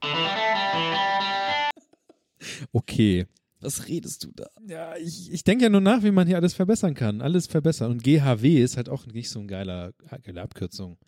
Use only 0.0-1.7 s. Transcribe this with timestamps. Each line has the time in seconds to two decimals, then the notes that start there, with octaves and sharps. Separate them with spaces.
0.04 D3
0.14 E3
0.24 G3
0.36 A3
0.55 G3
0.73 E3
0.92 G3
1.20 G3
1.48 D4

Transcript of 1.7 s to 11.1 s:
okay. Was redest du da? Ja, ich, ich denke ja nur nach, wie man hier alles verbessern kann. Alles verbessern. Und GHW ist halt auch nicht so ein geiler, geile Abkürzung.